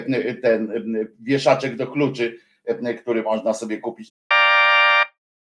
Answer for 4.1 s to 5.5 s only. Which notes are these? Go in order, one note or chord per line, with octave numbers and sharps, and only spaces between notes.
D5 F5 G5 A#5 D6